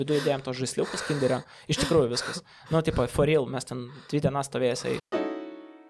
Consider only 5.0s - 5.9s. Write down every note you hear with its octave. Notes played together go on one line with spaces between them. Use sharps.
C#4 D#4 E4 F#4 A4 D#5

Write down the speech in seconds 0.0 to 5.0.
vidų įdėjom tos žaisliukus kinderio, iš tikrųjų viskas. Nu, tipo, for real, mes ten dvi dienas stovėjęs į